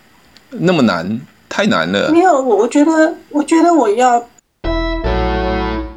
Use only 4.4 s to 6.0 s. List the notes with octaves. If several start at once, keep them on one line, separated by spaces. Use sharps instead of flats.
E1 E4 E5
A#1 F#3 E4 A4